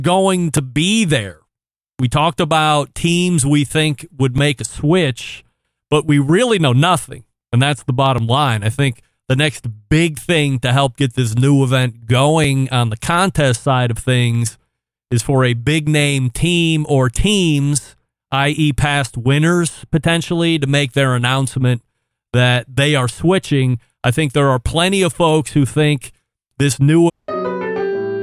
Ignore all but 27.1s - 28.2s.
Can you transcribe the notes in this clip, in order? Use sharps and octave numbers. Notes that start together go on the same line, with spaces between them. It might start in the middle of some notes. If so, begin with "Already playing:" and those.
C3 F#3 D#5
B4
A4
G4
A2 G3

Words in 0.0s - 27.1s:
going to be there. We talked about teams we think would make a switch but we really know nothing. And that's the bottom line. I think the next big thing to help get this new event going on the contest side of things is for a big name team or teams, i.e., past winners potentially, to make their announcement that they are switching. I think there are plenty of folks who think this new